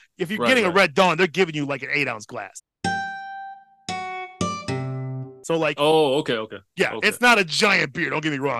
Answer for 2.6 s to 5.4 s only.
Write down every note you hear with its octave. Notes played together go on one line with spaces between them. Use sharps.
G5
F#4
D5
C3